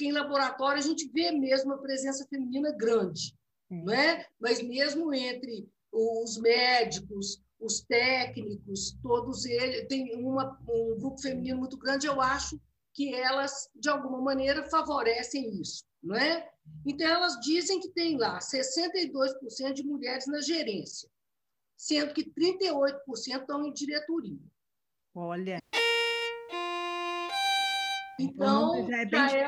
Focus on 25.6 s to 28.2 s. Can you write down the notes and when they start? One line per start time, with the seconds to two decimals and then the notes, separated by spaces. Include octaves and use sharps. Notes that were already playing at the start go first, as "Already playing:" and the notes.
25.73 A#4
26.50 F4
27.31 G5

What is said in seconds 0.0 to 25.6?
em laboratório a gente vê mesmo a presença feminina grande, uhum. não é? Mas mesmo entre os médicos, os técnicos, todos eles, tem uma, um grupo feminino muito grande, eu acho que elas, de alguma maneira, favorecem isso. Não é? Então, elas dizem que tem lá 62% de mulheres na gerência, sendo que 38% estão em diretoria. Olha,